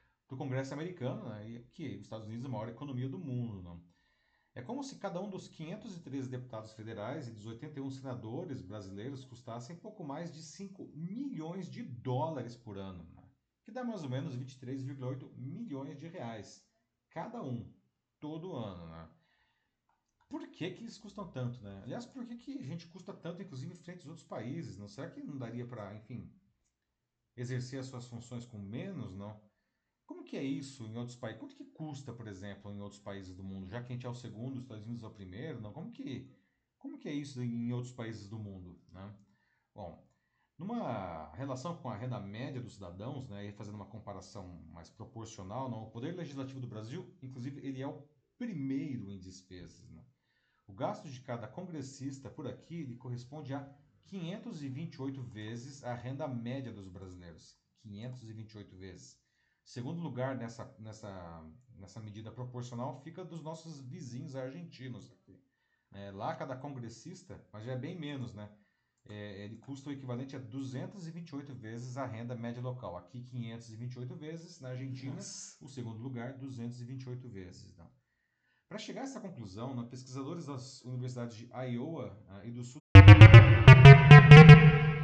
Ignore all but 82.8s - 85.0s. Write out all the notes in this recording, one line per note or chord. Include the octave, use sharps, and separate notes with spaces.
G2
G#2
A2
A#2
C3
C#3
D3
D3
D#3
D3